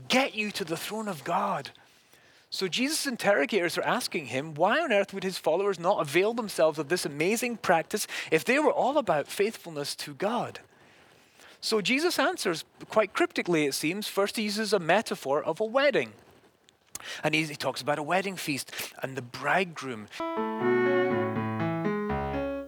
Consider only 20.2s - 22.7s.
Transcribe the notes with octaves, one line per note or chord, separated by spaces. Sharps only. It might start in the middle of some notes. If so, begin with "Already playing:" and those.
Already playing: E4
A3
B2 F#4
C#4
A2
A2
E3
G#3
C#2
C#4